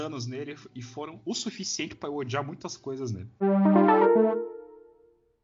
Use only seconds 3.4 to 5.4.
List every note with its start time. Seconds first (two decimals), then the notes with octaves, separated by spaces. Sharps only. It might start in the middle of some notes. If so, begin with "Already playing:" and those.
Already playing: G3
3.65 D#4
3.76 F4
3.88 A4
4.01 A#4
4.15 A3